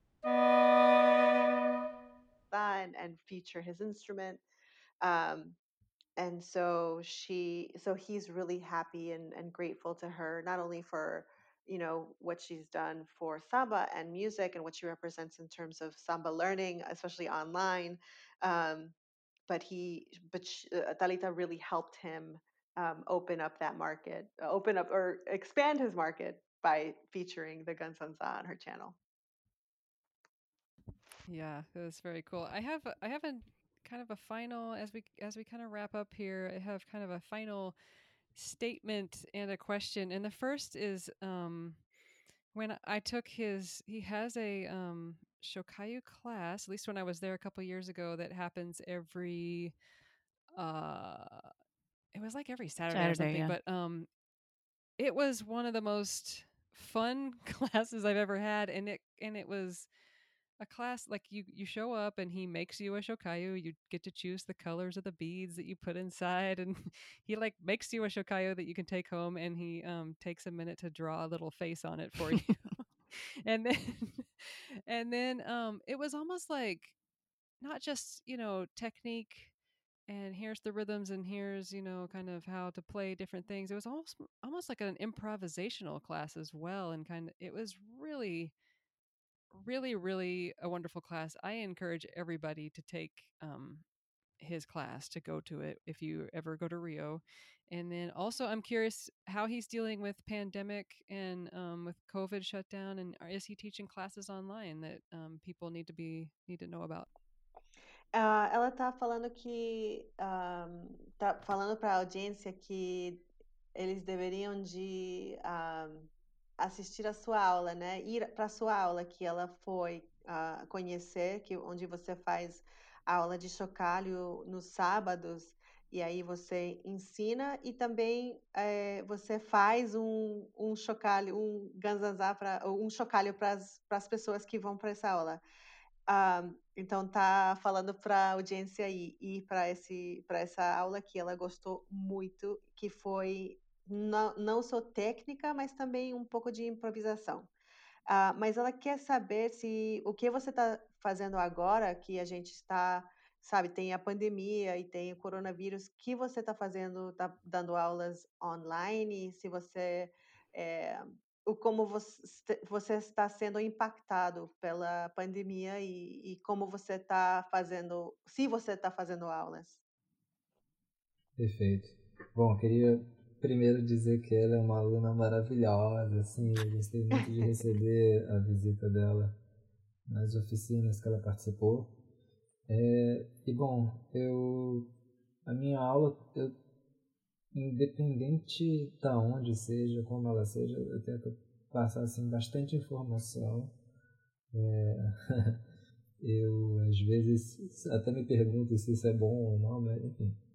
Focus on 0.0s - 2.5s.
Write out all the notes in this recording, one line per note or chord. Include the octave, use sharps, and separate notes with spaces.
B3 D5 D#5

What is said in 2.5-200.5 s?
and, and feature his instrument. Um, and so she, so he's really happy and, and grateful to her, not only for you know what she's done for samba and music and what she represents in terms of samba learning, especially online. Um, but he, but she, uh, Thalita really helped him um, open up that market, uh, open up or expand his market by featuring the Ganzanzá on her channel. Yeah, that was very cool. I have I have a kind of a final as we as we kind of wrap up here. I have kind of a final statement and a question. And the first is um, when I took his, he has a um, chocalho class. At least when I was there a couple years ago, that happens every. uh It was like every Saturday, or something. yeah. But um, it was one of the most fun classes I've ever had, and it and it was a class like you you show up and he makes you a chocalho you get to choose the colors of the beads that you put inside and he like makes you a chocalho that you can take home and he um takes a minute to draw a little face on it for you. And then and then um it was almost like not just you know technique and here's the rhythms and here's you know kind of how to play different things. It was almost almost like an improvisational class as well and kind of it was really really really a wonderful class. I encourage everybody to take um, his class to go to it if you ever go to rio. And then also i'm curious how he's dealing with pandemic and um, with covid shutdown and is he teaching classes online that um, people need to be need to know about? Ah, ela tá falando que ahm, tá falando para a audiência que eles deveriam de ahm, assistir a sua aula, né? Ir para a sua aula que ela foi ah, conhecer, que onde você faz a aula de chocalho nos sábados e aí você ensina e também eh, você faz um, um chocalho, um ganzazá para um chocalho para as pessoas que vão para essa aula. Ah, então tá falando para a audiência ir, ir para esse para essa aula que ela gostou muito, que foi não, não só técnica, mas também um pouco de improvisação. Ah, mas ela quer saber se o que você está fazendo agora, que a gente está, sabe, tem a pandemia e tem o coronavírus, que você está fazendo, está dando aulas online, se você é, o como você, você está sendo impactado pela pandemia e, e como você está fazendo, se você está fazendo aulas. Perfeito. Bom, queria primeiro dizer que ela é uma aluna maravilhosa, assim, eu gostei muito de receber a visita dela nas oficinas que ela participou. É, e bom, eu a minha aula, eu, independente da onde seja, como ela seja, eu tento passar assim bastante informação. É, eu às vezes até me pergunto se isso é bom ou não, mas enfim,